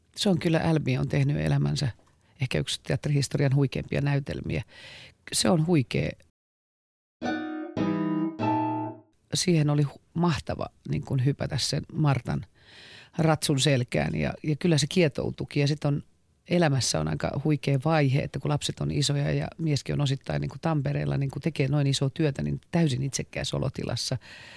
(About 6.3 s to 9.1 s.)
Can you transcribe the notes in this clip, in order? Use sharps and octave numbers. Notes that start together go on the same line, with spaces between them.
D#4 F4 D5 F#5
E3 G3 D#4
A#2 D#4 G4 E5 A5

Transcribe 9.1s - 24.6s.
Siihen oli mahtava niin kuin hypätä sen Martan ratsun selkään ja, ja kyllä se kietoutuki. Ja sitten on elämässä on aika huikea vaihe, että kun lapset on isoja ja mieskin on osittain niin kuin Tampereella, niin kun tekee noin isoa työtä, niin täysin itsekkäässä olotilassa–